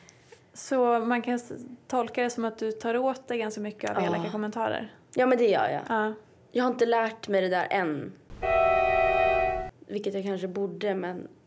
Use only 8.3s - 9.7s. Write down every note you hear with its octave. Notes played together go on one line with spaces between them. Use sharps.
F#4 G4 A#4 D#5 E5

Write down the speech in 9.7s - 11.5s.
Vilket jag kanske borde men